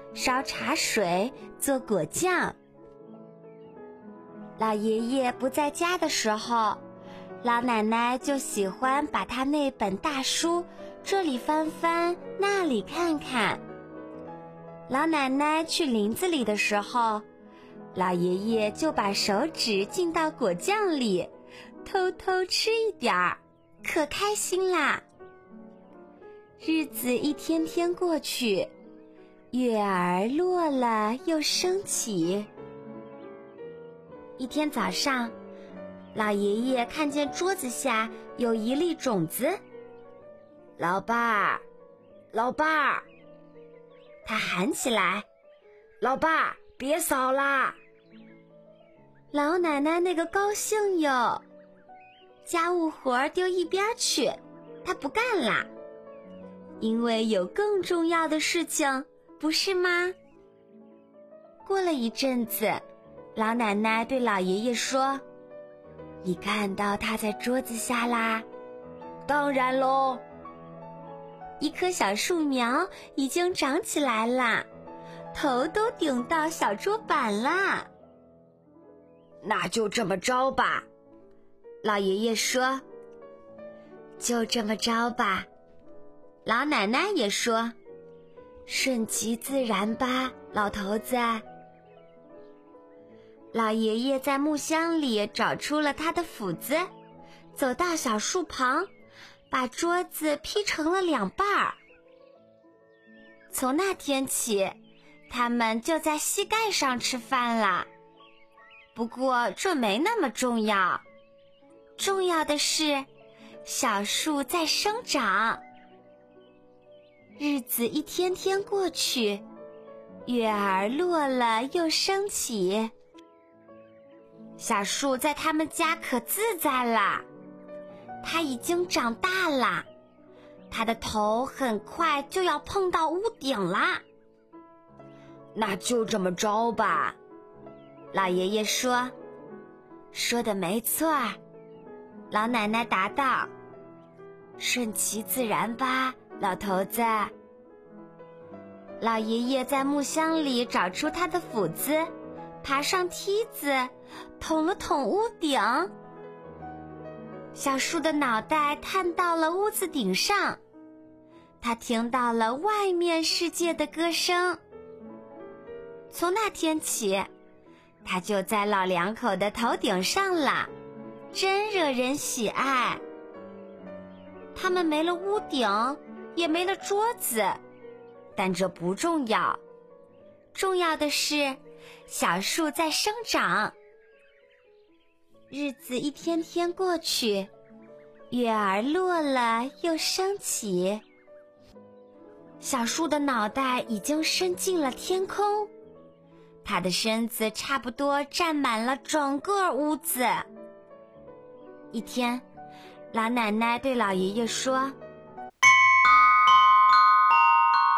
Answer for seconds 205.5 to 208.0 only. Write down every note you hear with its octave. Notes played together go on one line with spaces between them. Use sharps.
C6 B6 C#7
D#6 F#6
C6
D#6 F#6
A#5
C#6 F#6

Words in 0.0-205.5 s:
烧茶水、做果酱。老爷爷不在家的时候，老奶奶就喜欢把他那本大书这里翻翻，那里看看。老奶奶去林子里的时候。老爷爷就把手指浸到果酱里，偷偷吃一点儿，可开心啦。日子一天天过去，月儿落了又升起。一天早上，老爷爷看见桌子下有一粒种子，老爸儿，老爸儿，他喊起来：“老爸，别扫啦！”老奶奶那个高兴哟，家务活丢一边去，她不干啦，因为有更重要的事情，不是吗？过了一阵子，老奶奶对老爷爷说：“你看到它在桌子下啦？”“当然喽。”一棵小树苗已经长起来啦，头都顶到小桌板啦。那就这么着吧，老爷爷说。就这么着吧，老奶奶也说。顺其自然吧，老头子。老爷爷在木箱里找出了他的斧子，走到小树旁，把桌子劈成了两半儿。从那天起，他们就在膝盖上吃饭了。不过这没那么重要，重要的是小树在生长。日子一天天过去，月儿落了又升起。小树在他们家可自在啦，它已经长大了，它的头很快就要碰到屋顶啦。那就这么着吧。老爷爷说：“说的没错。”老奶奶答道：“顺其自然吧，老头子。”老爷爷在木箱里找出他的斧子，爬上梯子，捅了捅屋顶。小树的脑袋探到了屋子顶上，他听到了外面世界的歌声。从那天起。它就在老两口的头顶上了，真惹人喜爱。他们没了屋顶，也没了桌子，但这不重要。重要的是，小树在生长。日子一天天过去，月儿落了又升起，小树的脑袋已经伸进了天空。他的身子差不多占满了整个屋子。一天，老奶奶对老爷爷说